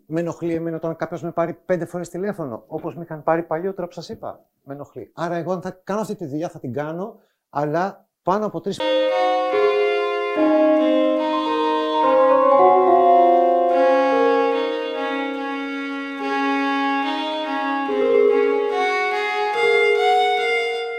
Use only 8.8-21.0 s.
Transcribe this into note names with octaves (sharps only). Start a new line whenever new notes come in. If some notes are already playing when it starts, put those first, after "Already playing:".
Already playing: D#4 C5
F#4
F4 G#4
C#4 D#4 D#5
C4
D#4 A#5
C6
A#4 A#5
A#5
C#4 C5 C6
C#5 C#6
C4
G#5
F#4 F#5
F#5
F4 F5
C#4 C5
A#4
D#4
C#4
C#4
C#4 G#4
D#4
C#4
C4 G#4
A#4
G#4
C#4
F#4
G#4
A#4 F5
G#4
G#4
F#5
A#4 F5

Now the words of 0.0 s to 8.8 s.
με ενοχλεί εμένα όταν κάποιος με πάρει πέντε φορές τηλέφωνο, όπως με είχαν πάρει παλιότερα που σας είπα. Με ενοχλεί. Άρα, εγώ αν θα κάνω αυτή τη δουλειά θα την κάνω, αλλά πάνω από τρεις